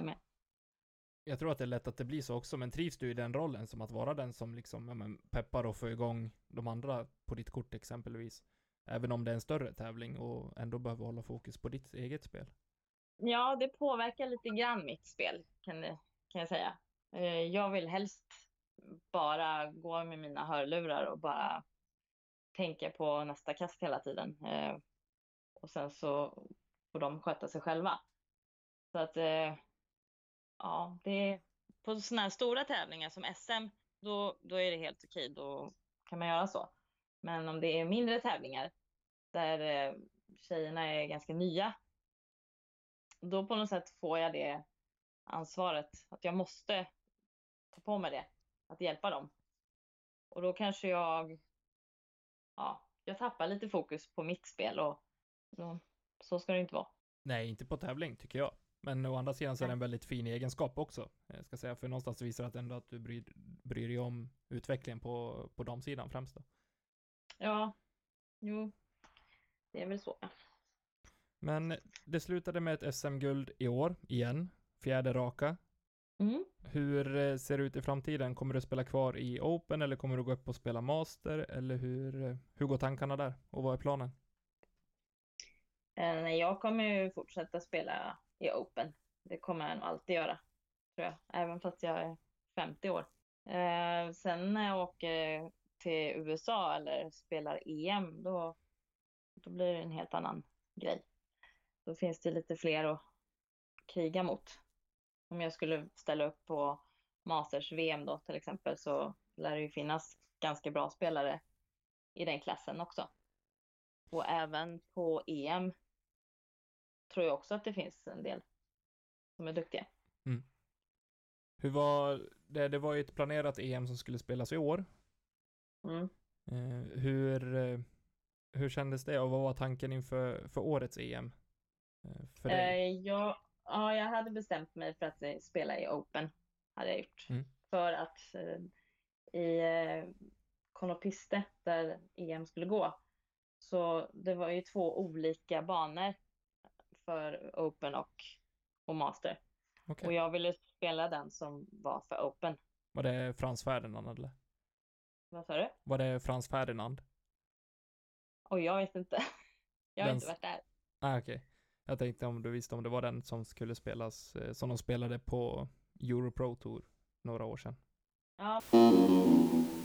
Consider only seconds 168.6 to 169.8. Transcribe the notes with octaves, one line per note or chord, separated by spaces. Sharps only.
A#2
F#2
F#2
E2
E2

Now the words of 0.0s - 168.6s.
mer. Jag tror att det är lätt att det blir så också, men trivs du i den rollen som att vara den som liksom, ja, men, peppar och får igång de andra på ditt kort exempelvis? Även om det är en större tävling och ändå behöver hålla fokus på ditt eget spel. Ja, det påverkar lite grann mitt spel kan, kan jag säga. Eh, jag vill helst bara gå med mina hörlurar och bara tänka på nästa kast hela tiden. Eh, och sen så får de sköta sig själva. Så att, eh, ja, det är på sådana här stora tävlingar som SM, då, då är det helt okej, då kan man göra så. Men om det är mindre tävlingar där eh, tjejerna är ganska nya, då på något sätt får jag det ansvaret, att jag måste ta på mig det, att hjälpa dem. Och då kanske jag, ja, jag tappar lite fokus på mitt spel och och så ska det inte vara. Nej, inte på tävling tycker jag. Men å andra sidan så är det en väldigt fin egenskap också. Jag ska säga, för någonstans visar det att ändå att du bryr, bryr dig om utvecklingen på, på damsidan främst då. Ja, jo, det är väl så. Men det slutade med ett SM-guld i år, igen. Fjärde raka. Mm. Hur eh, ser det ut i framtiden? Kommer du spela kvar i Open eller kommer du gå upp och spela Master? Eller hur, eh, hur går tankarna där? Och vad är planen? Eh, Jag kommer ju fortsätta spela i Open. Det kommer jag nog alltid göra, tror jag. Även fast jag är 50 år. Eh, sen när jag åker till USA eller spelar EM, då, då blir det en helt annan grej. Då finns det lite fler att kriga mot. Om jag skulle ställa upp på Masters-VM då till exempel så lär det ju finnas ganska bra spelare i den klassen också. Och även på EM tror jag också att det finns en del som är duktiga. Hur var det? Det var ju ett planerat EM som skulle spelas i år. Mm. Eh, hur, eh, hur kändes det och vad var tanken inför för årets EM? Eh, för dig? Jag, ja, jag hade bestämt mig för att spela i Open. Hade jag gjort. Mm. För att i Konopiste, där EM skulle gå, så det var ju två olika banor för Open och, och Master. Okej. Och jag ville spela den som var för Open. Var det Frans Ferdinand eller? Vad sa du? Var det Frans Ferdinand? Och jag vet inte. Jag har Den inte varit där. Ah, okej. Jag tänkte om du visste om det var den som skulle spelas, eh, som de spelade på Europro Tour några år sedan. Ja,